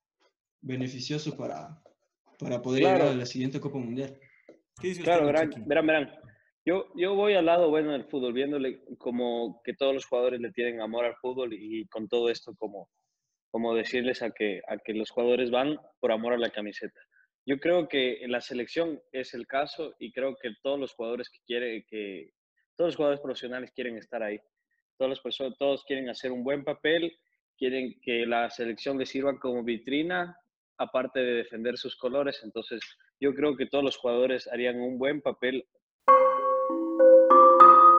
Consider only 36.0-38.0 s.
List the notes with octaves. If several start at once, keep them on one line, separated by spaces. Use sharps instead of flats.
C5 C#6
G#4
E4
C5
F4 D6
F4 D#6